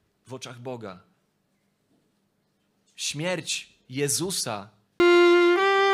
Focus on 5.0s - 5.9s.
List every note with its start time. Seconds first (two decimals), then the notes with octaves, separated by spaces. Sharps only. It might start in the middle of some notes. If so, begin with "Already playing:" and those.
Already playing: F4
5.59 G4